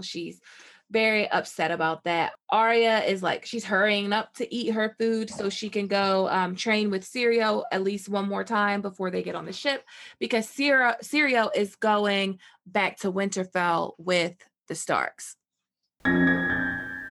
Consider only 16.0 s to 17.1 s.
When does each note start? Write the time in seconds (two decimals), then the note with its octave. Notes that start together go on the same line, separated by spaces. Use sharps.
16.05 F2 G#6 A#6
16.27 G#6 A#6
16.50 G6 A6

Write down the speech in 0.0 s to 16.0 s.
She's very upset about that. Arya is like she's hurrying up to eat her food so she can go um, train with Syrio at least one more time before they get on the ship because Syrio, Syrio is going back to Winterfell with the Starks.